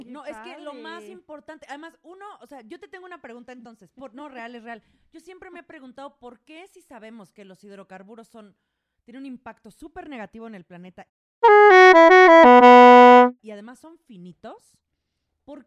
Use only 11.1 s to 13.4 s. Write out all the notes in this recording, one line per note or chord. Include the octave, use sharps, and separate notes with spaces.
A#4
G#4
F#4
E4
F#4
E4
B3
B3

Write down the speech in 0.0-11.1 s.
No, es que lo más importante, además, uno, o sea, yo te tengo una pregunta entonces, por, no, real, es real. Yo siempre me he preguntado por qué si sabemos que los hidrocarburos son, tienen un impacto súper negativo en el planeta